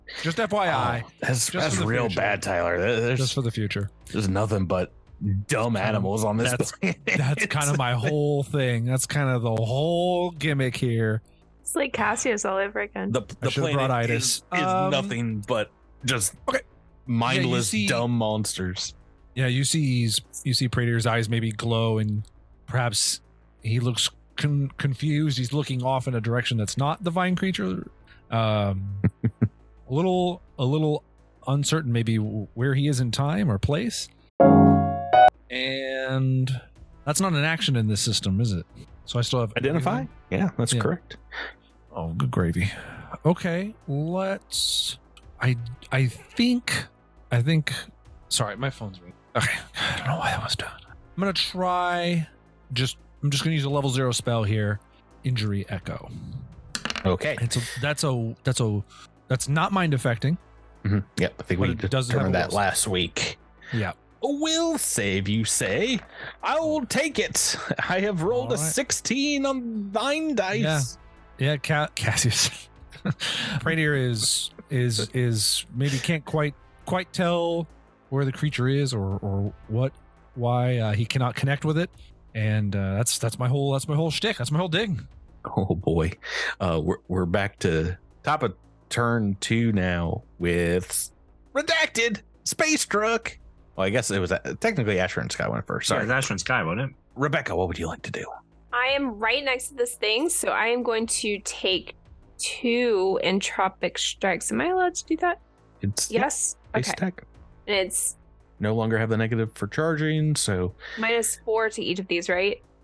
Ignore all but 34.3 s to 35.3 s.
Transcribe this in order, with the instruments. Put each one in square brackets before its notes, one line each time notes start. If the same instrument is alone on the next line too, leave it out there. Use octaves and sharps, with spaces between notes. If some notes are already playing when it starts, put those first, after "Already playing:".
[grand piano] F#2 D#3 G#3 C#5 F5
D#5 F#5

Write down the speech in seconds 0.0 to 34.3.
Just FYI, Oh, that's Just that's real future. bad, Tyler. There's just for the future. There's nothing but dumb animals on this That's- planet. That's kind of my whole thing. That's kind of the whole gimmick here. It's like Cassius all over again. the, the should've planet is, is Um, nothing but just Okay. Mindless, see- dumb monsters. Yeah, you see, he's, you see Prater's eyes maybe glow, and perhaps he looks con- confused. He's looking off in a direction that's not the vine creature. Um, a little, a little uncertain, maybe where he is in time or place.